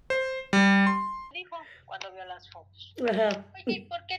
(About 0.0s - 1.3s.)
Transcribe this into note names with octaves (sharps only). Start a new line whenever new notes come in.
C5
G3
C6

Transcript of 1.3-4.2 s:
dijo cuando vio las fotos, Ajá. oye, ¿por qué